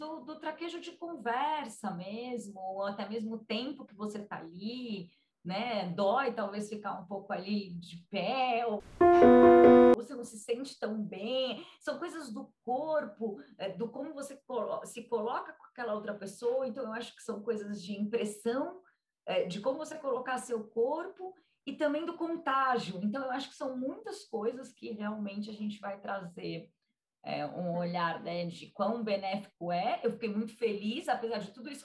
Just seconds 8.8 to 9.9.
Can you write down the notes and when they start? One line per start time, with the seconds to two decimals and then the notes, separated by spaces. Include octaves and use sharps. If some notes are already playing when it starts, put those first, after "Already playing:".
9.01 F4
9.22 B3
9.43 F4
9.64 B3